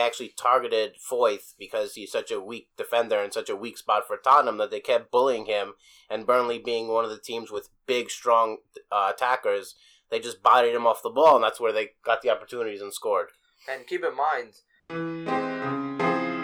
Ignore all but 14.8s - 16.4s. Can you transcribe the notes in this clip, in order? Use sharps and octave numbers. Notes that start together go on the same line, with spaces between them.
E3
G#3 C4 G4
C#3
F3 C4 E4 G#4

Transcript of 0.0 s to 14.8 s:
actually targeted Foyth because he's such a weak defender and such a weak spot for Tottenham that they kept bullying him. And Burnley being one of the teams with big, strong uh, attackers, they just bodied him off the ball, and that's where they got the opportunities and scored. and keep in mind,